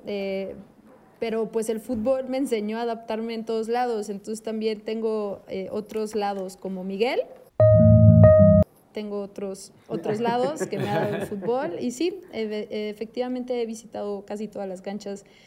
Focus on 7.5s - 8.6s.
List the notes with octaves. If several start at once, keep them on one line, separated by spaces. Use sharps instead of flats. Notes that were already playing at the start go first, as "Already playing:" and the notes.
A2 D#5
E3 A3
A2
E3 A3
G2 D#5
E3 G3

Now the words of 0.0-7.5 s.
eh, pero pues el fútbol me enseñó a adaptarme en todos lados. Entonces también tengo eh, otros lados como Miguel.